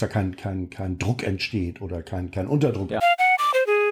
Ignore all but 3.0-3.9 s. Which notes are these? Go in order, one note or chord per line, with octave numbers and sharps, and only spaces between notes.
F5
F#5
D6
C5
G#4